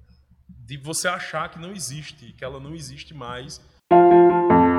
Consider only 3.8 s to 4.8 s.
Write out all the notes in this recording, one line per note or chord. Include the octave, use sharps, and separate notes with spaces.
F3 F5
F3
F3
F2